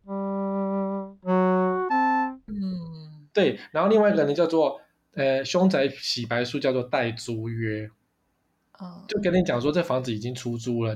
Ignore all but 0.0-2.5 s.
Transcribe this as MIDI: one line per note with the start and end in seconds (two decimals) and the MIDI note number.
0.06 1.12 55
1.25 1.76 54
1.25 1.88 66
1.90 2.33 60
1.90 2.25 81